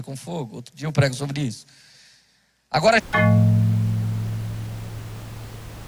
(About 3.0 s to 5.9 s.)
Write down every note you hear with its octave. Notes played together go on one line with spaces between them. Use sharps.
A2 F3 A3 D#5 G#5 F#6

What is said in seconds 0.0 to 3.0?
com fogo. Outro dia eu prego sobre isso. Agora,